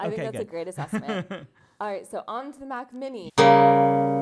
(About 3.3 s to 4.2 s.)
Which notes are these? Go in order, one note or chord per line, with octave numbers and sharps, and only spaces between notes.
C#3 G3 A#3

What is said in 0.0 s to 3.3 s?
I okay, think that's good. a great assessment. All right, so on to the Mac Mini.